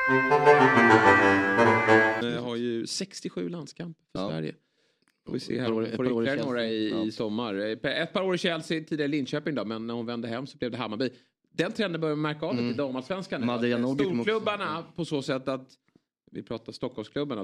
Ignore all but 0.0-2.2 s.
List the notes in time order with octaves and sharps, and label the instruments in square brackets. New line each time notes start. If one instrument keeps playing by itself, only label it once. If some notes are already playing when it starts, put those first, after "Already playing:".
Already playing: [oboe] C5
[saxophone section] C3
D3
[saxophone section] D3 [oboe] C5
[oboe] D5
[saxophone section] C3 [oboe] F4
[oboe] G4
[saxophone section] A#2 [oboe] G4
[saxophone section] A2 [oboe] F4
[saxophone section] G2 [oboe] G4
[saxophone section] G2 [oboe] E4
[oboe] E4
[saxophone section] A#2
[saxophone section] A2 [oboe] D4
[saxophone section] A2 [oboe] E4